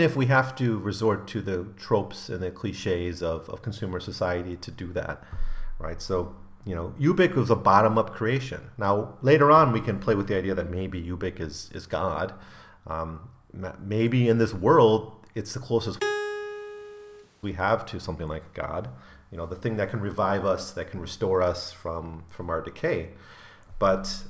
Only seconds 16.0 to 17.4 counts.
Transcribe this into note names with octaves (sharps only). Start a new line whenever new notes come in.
G#4